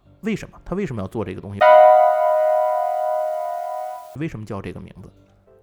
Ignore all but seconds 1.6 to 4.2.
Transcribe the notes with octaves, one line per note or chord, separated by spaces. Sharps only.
D#5 F5 F#5 B5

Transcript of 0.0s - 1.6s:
为什么他为什么要做这个东西？